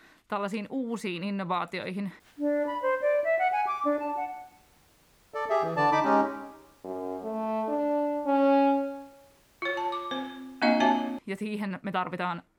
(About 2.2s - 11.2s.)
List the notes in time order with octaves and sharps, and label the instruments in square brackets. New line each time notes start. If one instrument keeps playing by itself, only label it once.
[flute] D4
B5
C5
D5
E5
F#5
G#5
D6
D4
A5
F#5
[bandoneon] A4 D5
G4 G#4 E5
E3
D3 D5 A5
D#4 B5 D6
G#3 C#4 D#4 G4
[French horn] F#2
A3
D4
C#4
[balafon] F4 C#5
A5
D6
C4 C5
A#3 C4 D4 F4 D#5 F5
C4 F#4 C#5 E5 A5